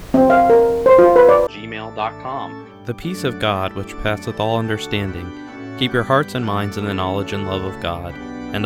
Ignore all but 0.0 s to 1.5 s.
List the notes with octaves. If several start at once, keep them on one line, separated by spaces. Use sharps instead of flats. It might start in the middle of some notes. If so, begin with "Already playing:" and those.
C4
F5
A#4
C5
F4
B4
D5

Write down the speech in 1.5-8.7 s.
gmail.com. The peace of God, which passeth all understanding, keep your hearts and minds in the knowledge and love of God, and